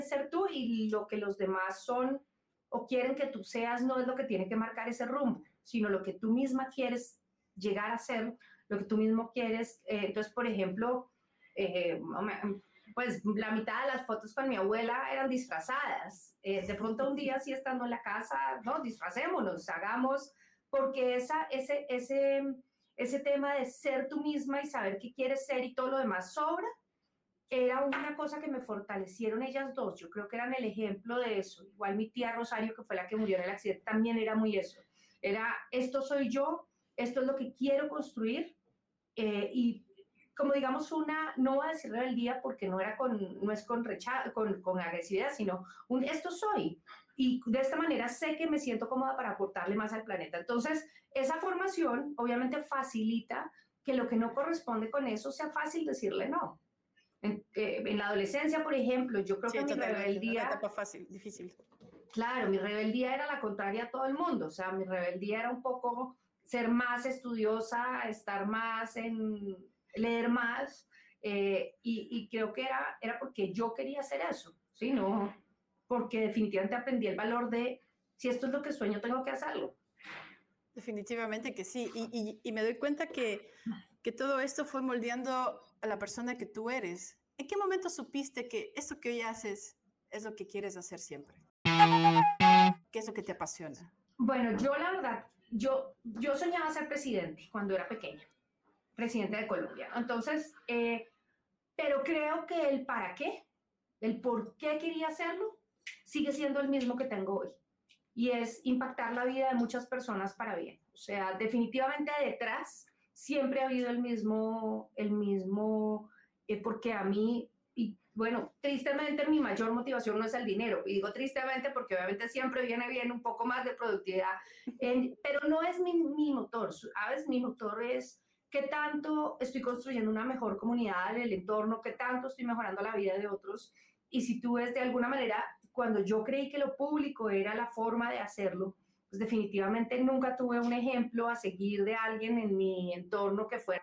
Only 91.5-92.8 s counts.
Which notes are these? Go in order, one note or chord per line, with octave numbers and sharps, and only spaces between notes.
E3
G#5
A#5
G#5
A#5
G#5
F#3 G#5